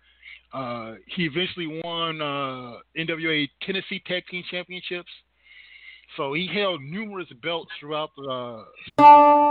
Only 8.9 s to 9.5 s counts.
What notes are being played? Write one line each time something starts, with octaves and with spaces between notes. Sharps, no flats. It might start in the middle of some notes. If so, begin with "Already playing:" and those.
D4